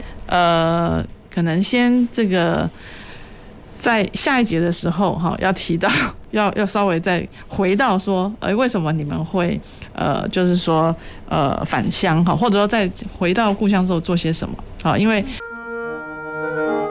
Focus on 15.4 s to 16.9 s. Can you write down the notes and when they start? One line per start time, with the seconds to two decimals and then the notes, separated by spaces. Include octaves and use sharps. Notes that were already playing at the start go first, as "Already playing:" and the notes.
Already playing: A#4
15.50 A#3
15.66 A#3
15.83 D#3
16.00 D#3
16.17 D#3
16.33 D#3
16.42 B4
16.50 D#3 A#4
16.66 A#3 G#4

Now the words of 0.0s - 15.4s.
呃，可能先这个在下一节的时候哈，要提到。要 要稍微再回到说，哎，为什么你们会呃，就是说呃返乡哈，或者说再回到故乡之后做些什么？好，因为